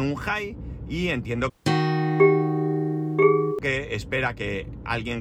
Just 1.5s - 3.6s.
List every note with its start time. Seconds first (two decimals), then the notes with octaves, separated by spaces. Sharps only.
1.66 D#3 F#4
2.20 G4
3.19 G4 G#4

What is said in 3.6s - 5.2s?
que espera que alguien